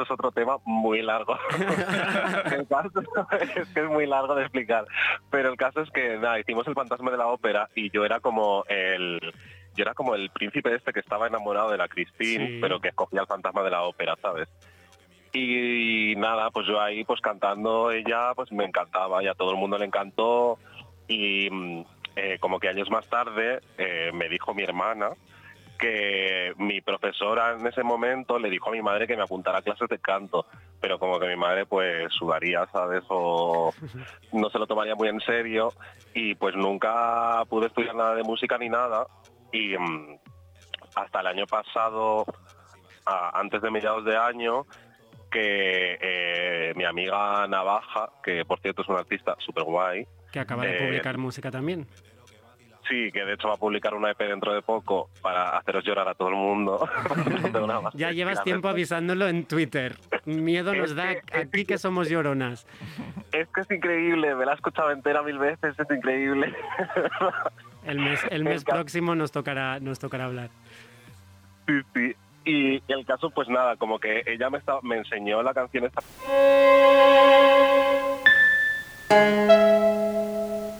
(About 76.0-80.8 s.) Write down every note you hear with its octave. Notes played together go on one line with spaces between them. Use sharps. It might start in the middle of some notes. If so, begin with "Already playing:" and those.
C#4 C5
A6
G#3
E5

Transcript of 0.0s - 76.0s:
es otro tema muy largo. el caso es que es muy largo de explicar. Pero el caso es que nada, hicimos el fantasma de la ópera y yo era como el yo era como el príncipe este que estaba enamorado de la Christine, Sí. pero que escogía el fantasma de la ópera, ¿sabes? Y nada, pues yo ahí pues cantando ella, pues me encantaba y a todo el mundo le encantó. Y mm, eh, como que años más tarde eh, me dijo mi hermana que mi profesora en ese momento le dijo a mi madre que me apuntara a clases de canto, pero como que mi madre pues sudaría, ¿sabes? O no se lo tomaría muy en serio y pues nunca pude estudiar nada de música ni nada y mm, hasta el año pasado, antes de mediados de año, que eh, mi amiga Navaja, que por cierto es una artista súper guay, Que acaba de Eh, publicar música también. Sí, que de hecho va a publicar una EP dentro de poco para haceros llorar a todo el mundo. Ya llevas tiempo avisándolo en Twitter. Miedo nos da que- aquí que somos lloronas. Es que es increíble, me la he escuchado entera mil veces, es increíble. El mes, el mes próximo nos tocará, nos tocará hablar. Sí, sí. Y el caso, pues nada, como que ella me, estaba, me enseñó la canción esta,